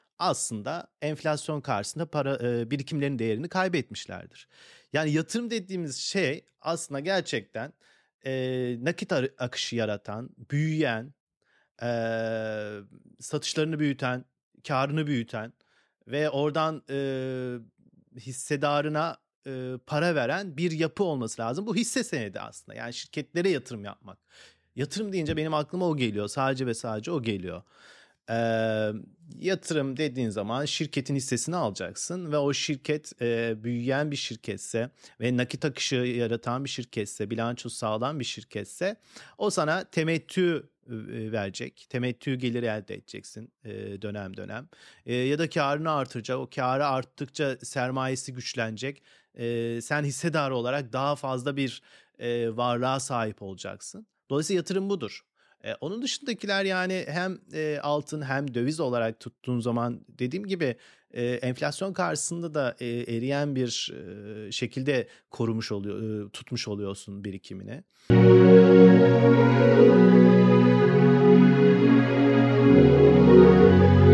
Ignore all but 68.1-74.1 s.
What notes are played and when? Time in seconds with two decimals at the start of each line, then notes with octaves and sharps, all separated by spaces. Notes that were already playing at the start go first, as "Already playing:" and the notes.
Already playing: A#2 F#3 C#4 F#4 A#4
68.38 A#4 C#5
68.85 B2 A#3 C#4 A#4 C#5
69.33 G#4 B4
69.80 B2 F#3 B3
70.27 G#4
70.75 C#3 F#3 B3
71.22 G#4
71.69 B2 A#3 C#4 G#4
72.64 D#2 C#3 F#3 B3 G#4
73.11 F#4 A#4
73.58 F#2 C#3 F#3 B3 G#4 B4